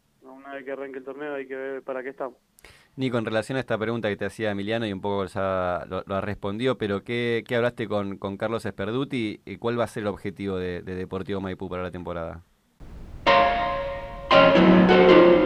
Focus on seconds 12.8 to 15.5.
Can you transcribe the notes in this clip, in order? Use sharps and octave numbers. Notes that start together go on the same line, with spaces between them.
C#5 F5 A#5 C6
F2 C#4 C#5 D#5 G5 C6
A2 F#3 B3 E4
F#4 A4 C5
D#4 F4 C5